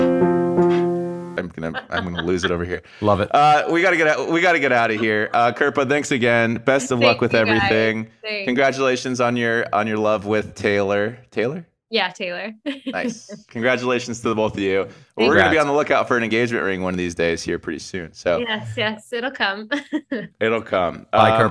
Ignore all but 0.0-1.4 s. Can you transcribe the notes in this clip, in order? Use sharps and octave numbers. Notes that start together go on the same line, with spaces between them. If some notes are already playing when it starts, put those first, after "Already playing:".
Already playing: F3 C4
F3
F3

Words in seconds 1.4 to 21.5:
I'm gonna. I'm gonna lose it over here. Love it. Uh, we gotta get out. We gotta get out of here. Uh, Kirpa, thanks again. Best of luck with everything. Congratulations on your on your love with Taylor. Taylor. Yeah, Taylor. Nice. Congratulations to the both of you. Well, we're gonna be on the lookout for an engagement ring one of these days here pretty soon. So yes, yes, it'll come. it'll come. Bye, Um, Kirpa.